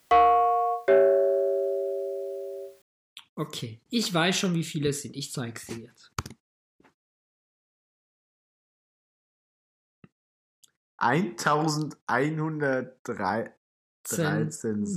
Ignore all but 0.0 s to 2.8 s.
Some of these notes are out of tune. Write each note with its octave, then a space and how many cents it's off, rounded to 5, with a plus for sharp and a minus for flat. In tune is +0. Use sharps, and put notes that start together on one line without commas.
A#4 +0 F5 +30 C#6 +0
G4 +0 C#5 +0 E5 +0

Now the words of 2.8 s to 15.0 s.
Okay. Ich weiß schon, wie viele es sind. Ich zeige es dir jetzt. 1113 13 Seiten.